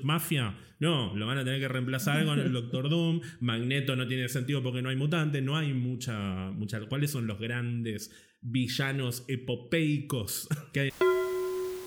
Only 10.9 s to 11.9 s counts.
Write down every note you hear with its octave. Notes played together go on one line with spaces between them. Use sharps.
F#4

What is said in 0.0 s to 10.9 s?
Mafia? No, lo van a tener que reemplazar con el Doctor Doom. Magneto no tiene sentido porque no hay mutante. No hay mucha, mucha. ¿Cuáles son los grandes villanos epopeicos que hay